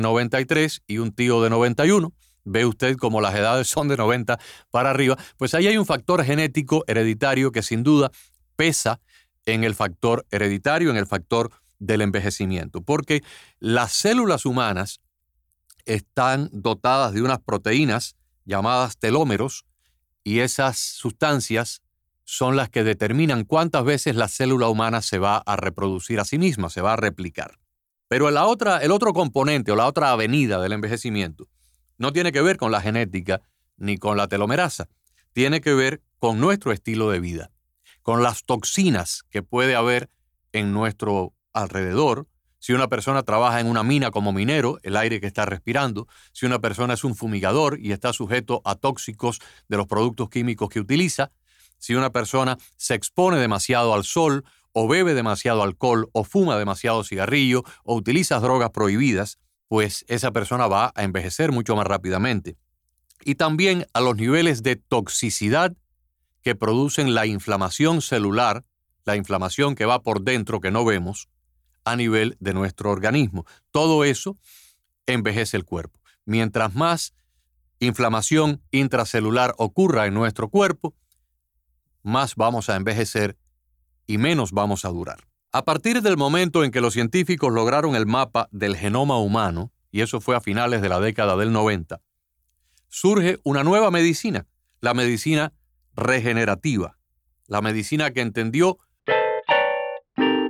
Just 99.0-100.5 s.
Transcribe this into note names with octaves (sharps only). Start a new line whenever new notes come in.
A4 B4 C5 D#5 G#5 A5
B4 C#5 D5 G5 A5 A#5
C4 D#4 G4 A4 A#4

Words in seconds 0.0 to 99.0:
93 y un tío de 91. Ve usted como las edades son de 90 para arriba, pues ahí hay un factor genético hereditario que sin duda pesa en el factor hereditario, en el factor del envejecimiento, porque las células humanas están dotadas de unas proteínas llamadas telómeros y esas sustancias son las que determinan cuántas veces la célula humana se va a reproducir a sí misma, se va a replicar. Pero la otra, el otro componente o la otra avenida del envejecimiento no tiene que ver con la genética ni con la telomerasa, tiene que ver con nuestro estilo de vida, con las toxinas que puede haber en nuestro alrededor. Si una persona trabaja en una mina como minero, el aire que está respirando, si una persona es un fumigador y está sujeto a tóxicos de los productos químicos que utiliza, si una persona se expone demasiado al sol, o bebe demasiado alcohol, o fuma demasiado cigarrillo, o utiliza drogas prohibidas, pues esa persona va a envejecer mucho más rápidamente. Y también a los niveles de toxicidad que producen la inflamación celular, la inflamación que va por dentro que no vemos, a nivel de nuestro organismo. Todo eso envejece el cuerpo. Mientras más inflamación intracelular ocurra en nuestro cuerpo, más vamos a envejecer y menos vamos a durar. A partir del momento en que los científicos lograron el mapa del genoma humano, y eso fue a finales de la década del 90, surge una nueva medicina, la medicina regenerativa, la medicina que entendió